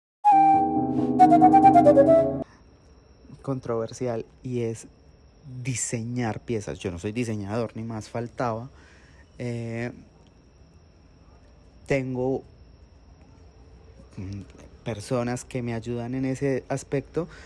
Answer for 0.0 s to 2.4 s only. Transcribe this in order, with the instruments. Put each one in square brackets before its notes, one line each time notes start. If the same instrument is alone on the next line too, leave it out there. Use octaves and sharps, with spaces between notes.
[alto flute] G#5
[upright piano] D#3 [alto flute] G5
[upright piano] E2
C3
E2
[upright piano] D#3 [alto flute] F#5
[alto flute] F5
[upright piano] E2 [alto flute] F#5
[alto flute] G5
[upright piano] C3 [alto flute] G5
[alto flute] F5
[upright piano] E2 [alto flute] D5
[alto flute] C#5
[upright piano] C#3 [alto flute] E5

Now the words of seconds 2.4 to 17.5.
controversial y es diseñar piezas. Yo no soy diseñador ni más faltaba tengo mm, personas que me ayudan en ese aspecto,